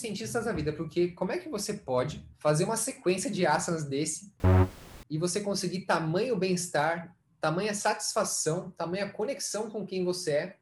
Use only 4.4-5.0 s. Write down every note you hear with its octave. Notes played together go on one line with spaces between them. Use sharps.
F#2